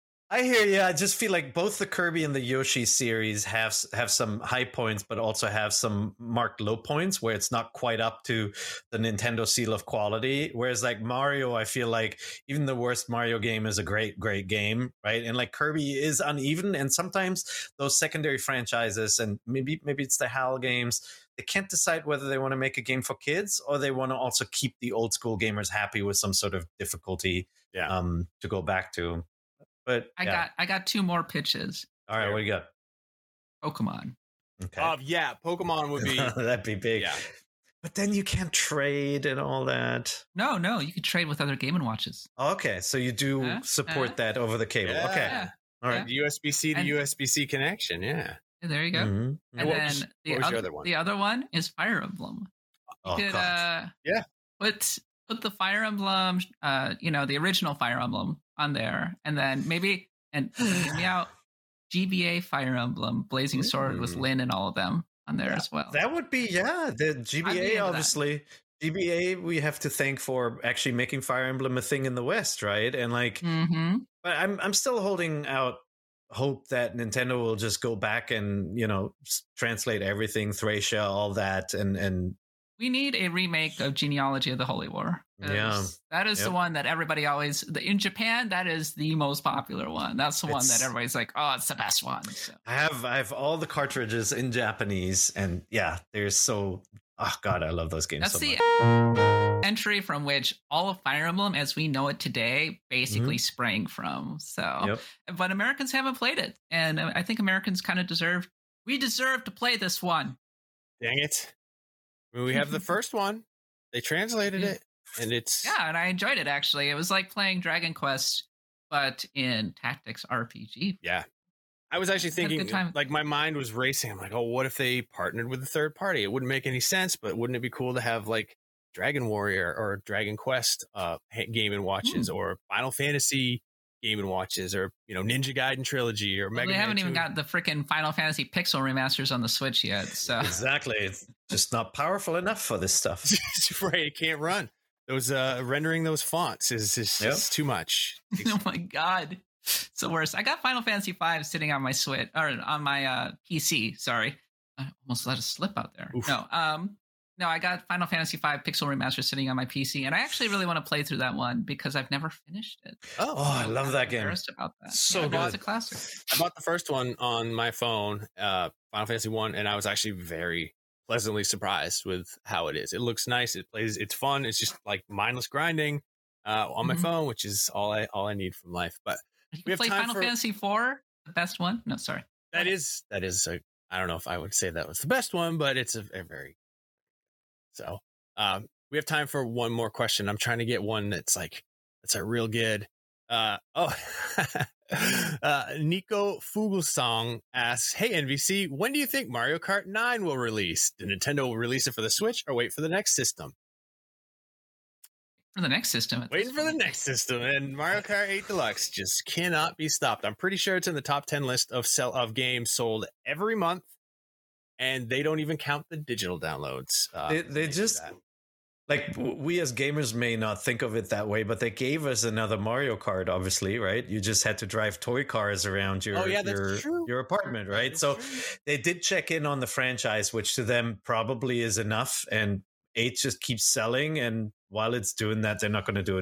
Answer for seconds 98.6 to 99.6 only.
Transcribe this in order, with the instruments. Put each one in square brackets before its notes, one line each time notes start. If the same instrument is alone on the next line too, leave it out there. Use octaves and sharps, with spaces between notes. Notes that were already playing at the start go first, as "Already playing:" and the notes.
Already playing: [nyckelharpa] A#4
[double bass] A#2
[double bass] G#2 [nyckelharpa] A#4